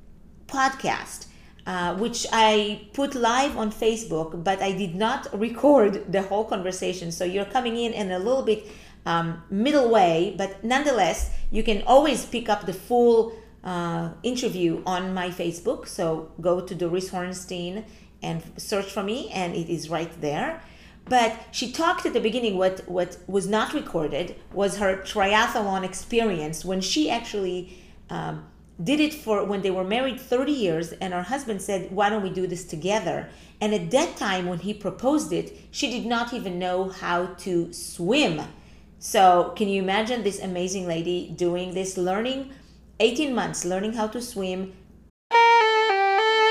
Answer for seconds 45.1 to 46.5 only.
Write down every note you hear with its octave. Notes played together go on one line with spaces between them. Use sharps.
A#4
A4
G4
A4